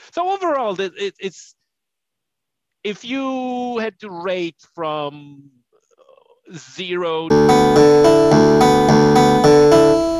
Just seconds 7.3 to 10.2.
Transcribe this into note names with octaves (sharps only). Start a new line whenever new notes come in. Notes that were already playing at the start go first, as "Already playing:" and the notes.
Already playing: D2
B3
D3
E4
D2
B3
D2
B3
D3
E4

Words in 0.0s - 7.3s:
So overall, it, it, it's if you had to rate from zero